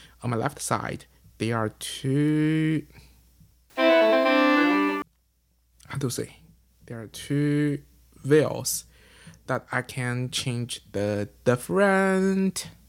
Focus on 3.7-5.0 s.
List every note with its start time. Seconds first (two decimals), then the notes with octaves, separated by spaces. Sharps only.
3.78 C4 E4
3.90 B3
4.01 A3
4.12 C4
4.25 C4 D4
4.56 E3
4.64 F3
4.70 G3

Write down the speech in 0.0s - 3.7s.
on my left side, there are two.